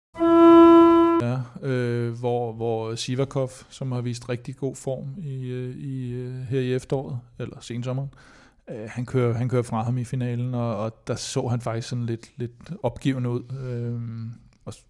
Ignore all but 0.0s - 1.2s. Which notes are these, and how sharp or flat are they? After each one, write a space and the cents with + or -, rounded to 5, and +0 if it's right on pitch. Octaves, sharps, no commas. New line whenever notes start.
E4 +30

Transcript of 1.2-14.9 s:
er, øh, hvor, hvor Sivakov, som har vist rigtig god form i, øh, i, øh, her i efteråret, eller sensommeren, øh, han, kører, han kører fra ham i finalen, og, og der så han faktisk sådan lidt, lidt opgivende ud. Øh, og